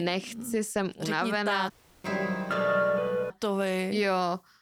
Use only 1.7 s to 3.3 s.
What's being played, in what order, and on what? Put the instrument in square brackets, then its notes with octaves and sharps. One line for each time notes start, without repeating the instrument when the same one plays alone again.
[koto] D#3 C4 E4 [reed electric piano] F#3 G3
[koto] B2 G#3 A3 [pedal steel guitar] D5 F6
[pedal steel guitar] B4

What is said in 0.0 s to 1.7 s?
nechci, jsem unavená.